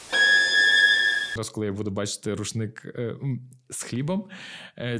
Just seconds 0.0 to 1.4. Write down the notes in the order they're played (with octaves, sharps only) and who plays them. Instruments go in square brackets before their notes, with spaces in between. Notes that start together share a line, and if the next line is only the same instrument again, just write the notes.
[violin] G#6 A6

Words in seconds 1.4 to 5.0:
раз, коли я буду бачити рушник е, з хлібом, е,